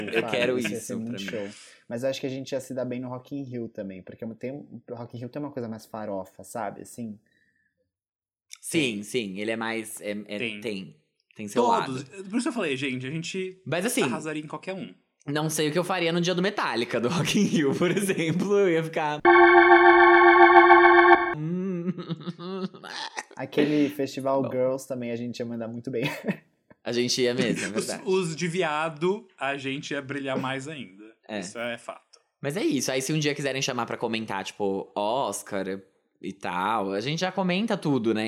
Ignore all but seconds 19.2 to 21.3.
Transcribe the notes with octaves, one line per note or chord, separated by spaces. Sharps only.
F4 G5 A5 C#6